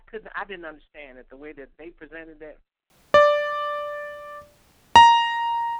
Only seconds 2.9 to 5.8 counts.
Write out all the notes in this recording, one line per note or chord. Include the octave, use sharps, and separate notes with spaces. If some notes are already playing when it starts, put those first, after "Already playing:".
D5
A#5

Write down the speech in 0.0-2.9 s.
couldn't I didn't understand it the way that they presented it.